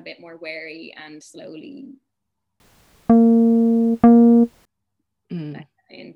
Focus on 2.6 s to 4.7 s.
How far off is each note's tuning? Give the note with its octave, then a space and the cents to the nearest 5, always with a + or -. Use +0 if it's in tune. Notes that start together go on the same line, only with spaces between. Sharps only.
A#3 -25
A#3 +10